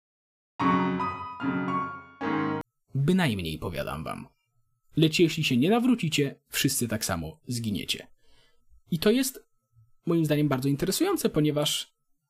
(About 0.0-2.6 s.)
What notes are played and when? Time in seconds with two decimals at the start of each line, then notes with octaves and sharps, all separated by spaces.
0.60 F2 C#3 F#3 A#5 C#6
1.00 B5 D#6
1.40 F2 C#3 F#3 F6
1.68 C#6 F6
2.21 G#2 D#3 A#3 C#4